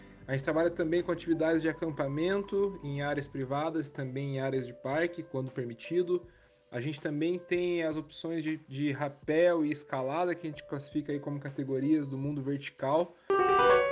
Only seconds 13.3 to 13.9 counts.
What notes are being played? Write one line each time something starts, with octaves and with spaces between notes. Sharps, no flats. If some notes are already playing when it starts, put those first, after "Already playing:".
Already playing: G4
F#4
G4
B4
C#5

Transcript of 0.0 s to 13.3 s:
A gente trabalha também com atividades de acampamento em áreas privadas e também em áreas de parque, quando permitido. A gente também tem as opções de, de rapel e escalada, que a gente classifica aí como categorias do mundo vertical,